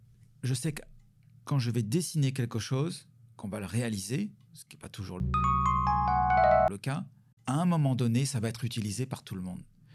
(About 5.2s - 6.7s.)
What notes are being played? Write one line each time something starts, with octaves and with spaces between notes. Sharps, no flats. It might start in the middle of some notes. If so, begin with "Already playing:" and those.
Already playing: C#2 C3 F#3
D#6
C#6
C6
G#5
F#5
F#5
E5
D#5
E5